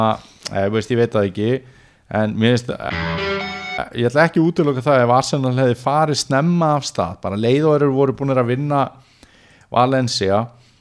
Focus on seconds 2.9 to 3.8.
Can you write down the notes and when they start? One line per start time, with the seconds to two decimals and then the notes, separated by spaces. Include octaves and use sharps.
2.92 E2
3.18 G3
3.41 F#5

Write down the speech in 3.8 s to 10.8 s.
ég ætla ekki að útiloka það ef Arsenal hefði farið snemma af stað, bara leiðóður voru búin að vinna Valencia